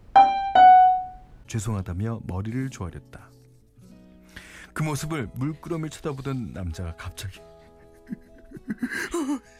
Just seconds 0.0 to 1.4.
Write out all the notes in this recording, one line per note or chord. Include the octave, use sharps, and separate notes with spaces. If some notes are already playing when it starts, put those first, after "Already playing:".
G5
F#5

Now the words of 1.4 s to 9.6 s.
죄송하다며 머리를 조아렸다. 그 모습을 물끄러미 쳐다보던 남자가 갑자기